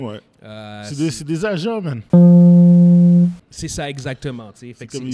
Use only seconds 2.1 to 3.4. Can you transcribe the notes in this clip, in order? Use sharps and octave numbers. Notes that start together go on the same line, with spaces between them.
F3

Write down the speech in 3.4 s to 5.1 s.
c'est ça exactement. c'est-